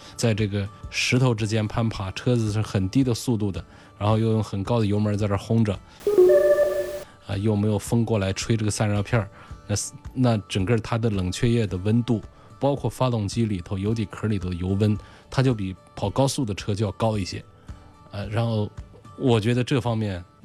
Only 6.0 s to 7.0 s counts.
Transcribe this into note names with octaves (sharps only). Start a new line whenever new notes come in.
G#4
F#4
D5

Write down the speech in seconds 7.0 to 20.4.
啊，又没有风过来吹这个散热片儿。那那整个它的冷却液的温度，包括发动机里头油底壳里头的油温，它就比跑高速的车就要高一些，呃，然后我觉得这方面